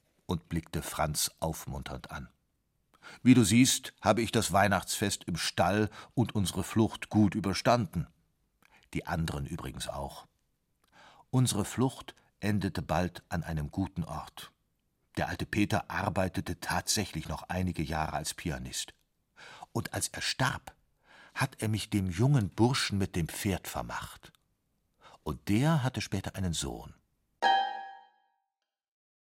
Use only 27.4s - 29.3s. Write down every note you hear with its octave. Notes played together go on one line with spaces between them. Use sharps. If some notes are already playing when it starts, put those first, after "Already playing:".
G5 G#5 A#5